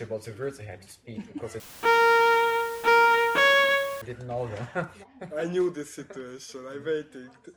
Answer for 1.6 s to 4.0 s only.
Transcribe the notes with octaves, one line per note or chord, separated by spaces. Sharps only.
A#4
A#4
C#5